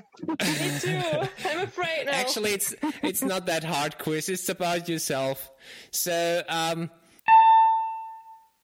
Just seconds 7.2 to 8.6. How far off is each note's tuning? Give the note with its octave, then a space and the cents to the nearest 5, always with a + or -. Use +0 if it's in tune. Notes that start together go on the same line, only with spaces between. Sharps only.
A5 +25